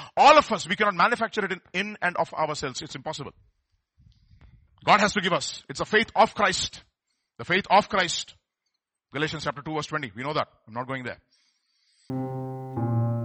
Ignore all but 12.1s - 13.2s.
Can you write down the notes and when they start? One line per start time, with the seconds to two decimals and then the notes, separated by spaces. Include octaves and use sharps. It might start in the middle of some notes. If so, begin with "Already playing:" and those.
Already playing: C3
12.76 A#2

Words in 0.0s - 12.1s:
All of us, we cannot manufacture it in, in and of ourselves. It's impossible. God has to give us. It's a faith of Christ. The faith of Christ. Galatians chapter 2 verse 20. We know that. I'm not going there.